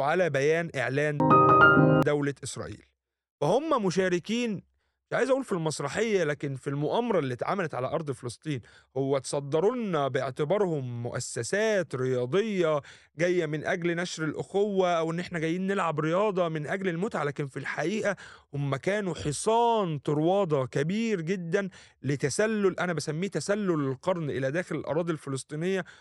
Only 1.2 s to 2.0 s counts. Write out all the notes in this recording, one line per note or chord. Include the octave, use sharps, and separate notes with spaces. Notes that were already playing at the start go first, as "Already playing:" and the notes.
Already playing: C3 D#3 C4 A#5
C3 D#6
D#6
F6
D#3 C4